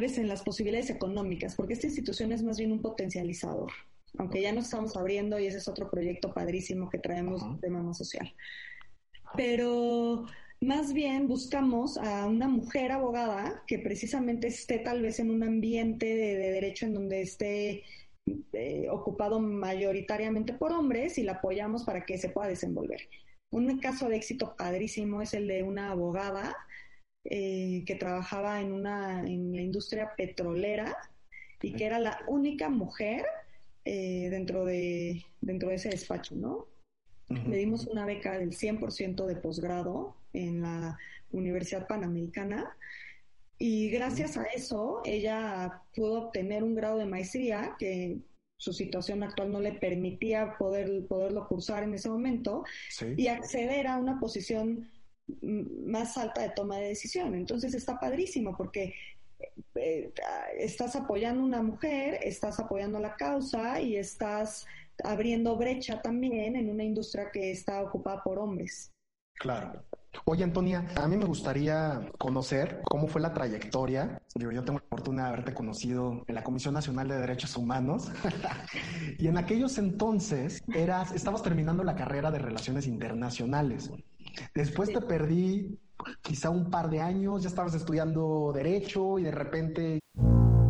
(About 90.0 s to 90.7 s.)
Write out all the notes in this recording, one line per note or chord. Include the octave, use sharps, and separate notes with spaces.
A#1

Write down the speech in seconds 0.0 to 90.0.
vez en las posibilidades económicas, porque esta institución es más bien un potencializador, aunque ya nos estamos abriendo y ese es otro proyecto padrísimo que traemos de mama social. Pero más bien buscamos a una mujer abogada que precisamente esté tal vez en un ambiente de derecho en donde esté eh, ocupado mayoritariamente por hombres y la apoyamos para que se pueda desenvolver. Un caso de éxito padrísimo es el de una abogada eh, que trabajaba en, una, en la industria petrolera y que era la única mujer eh, dentro, de, dentro de ese despacho, ¿no? Le dimos una beca del 100% de posgrado en la Universidad Panamericana y gracias a eso, ella pudo obtener un grado de maestría que su situación actual no le permitía poder, poderlo cursar en ese momento y acceder a una posición más alta de toma de decisión. Entonces está padrísimo porque eh, estás apoyando a una mujer, estás apoyando la causa y estás abriendo brecha también en una industria que está ocupada por hombres. Claro. Oye, Antonia, a mí me gustaría conocer cómo fue la trayectoria. Yo, tengo la oportunidad de haberte conocido en la Comisión Nacional de Derechos Humanos y en aquellos entonces eras, estabas terminando la carrera de Relaciones Internacionales. Después te perdí quizá un par de años, ya estabas estudiando Derecho y de repente